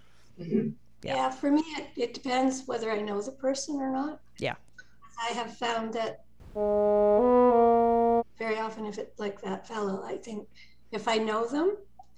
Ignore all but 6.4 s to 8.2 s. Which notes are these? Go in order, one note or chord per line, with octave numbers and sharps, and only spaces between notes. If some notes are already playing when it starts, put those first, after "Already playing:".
G#3
B3
A#3